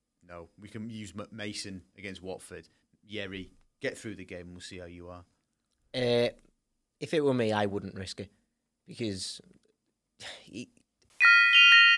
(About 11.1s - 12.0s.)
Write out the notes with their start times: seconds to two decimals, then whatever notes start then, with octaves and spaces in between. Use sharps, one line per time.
11.21 F6 A#6 B6 D#7
11.53 D#7 F7 G7
11.72 A#6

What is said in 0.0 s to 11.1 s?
no, we can use Mason against Watford. Yerry, get through the game and we'll see how you are. Uh, if it were me, I wouldn't risk it because he,